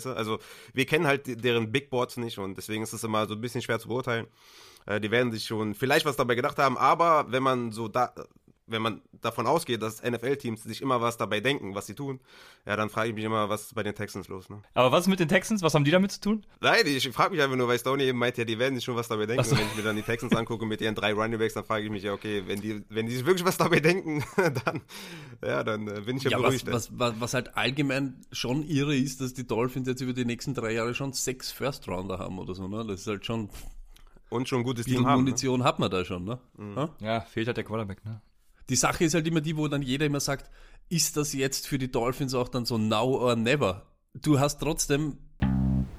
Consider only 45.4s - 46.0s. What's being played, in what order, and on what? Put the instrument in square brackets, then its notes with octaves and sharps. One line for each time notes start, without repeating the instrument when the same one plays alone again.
[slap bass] C2